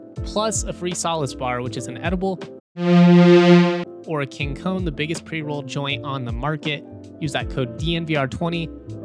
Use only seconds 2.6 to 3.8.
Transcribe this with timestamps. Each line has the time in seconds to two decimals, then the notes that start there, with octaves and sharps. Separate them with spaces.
2.75 F3
3.07 F3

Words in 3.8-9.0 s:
or a King Cone, the biggest pre roll joint on the market. Use that code DNVR20.